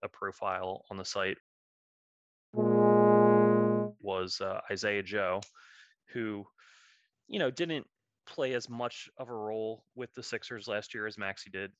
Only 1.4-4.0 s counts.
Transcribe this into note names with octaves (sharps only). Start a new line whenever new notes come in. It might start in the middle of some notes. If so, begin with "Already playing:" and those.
A#2 G#3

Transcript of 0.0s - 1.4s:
a profile on the site,